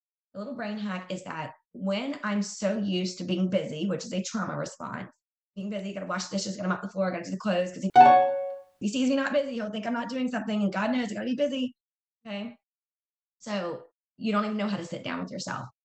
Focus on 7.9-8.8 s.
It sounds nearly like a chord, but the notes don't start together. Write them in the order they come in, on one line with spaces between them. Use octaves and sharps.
F#5 A5 C#5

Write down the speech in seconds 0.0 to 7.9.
The little brain hack is that when I'm so used to being busy, which is a trauma response, being busy, gotta wash dishes, gotta mop the floor, gotta do the clothes, because if